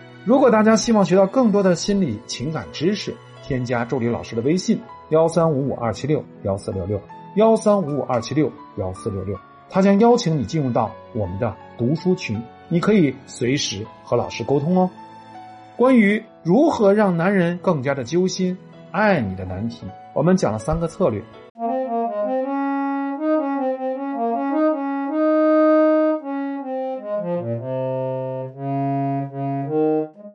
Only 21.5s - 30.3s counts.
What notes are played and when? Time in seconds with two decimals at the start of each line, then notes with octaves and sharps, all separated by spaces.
21.58 A#3
21.65 C4
21.84 A#3
22.03 G#3
22.23 C4
22.41 C#4
23.17 D#4
23.37 C#4
23.55 C4
23.75 C4
23.94 C#4
24.13 A#3
24.32 C#4
24.50 D#4
24.70 C#4
25.08 D#4
26.21 C#4
26.60 C4
26.97 G#3
27.18 F3
27.36 A#2
27.56 C3
28.51 C#3
29.27 C#3
29.64 D#3
30.16 G#3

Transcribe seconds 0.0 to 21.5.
如果大家希望学到更多的心理情感知识，添加助理老师的微信：幺三五五二七六幺四六六，幺三五五二七六幺四六六。他将邀请你进入到我们的读书群，你可以随时和老师沟通哦。关于如何让男人更加的揪心爱你的难题，我们讲了三个策略。